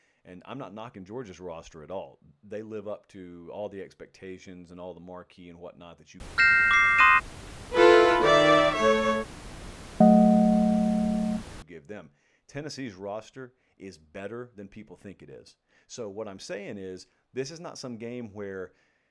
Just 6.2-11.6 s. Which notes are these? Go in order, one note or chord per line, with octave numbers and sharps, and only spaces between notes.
F6 G6 A#6 C7 E7
D6 C7
C6 D#6 F#6 A#6 D#7 E7
E4 F4 A4 B4
D#3 D5 E5
A3 C#5
F#3 A3 D#5 F#5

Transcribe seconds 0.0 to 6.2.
And I'm not knocking Georgia's roster at all. They live up to all the expectations and all the marquee and whatnot that you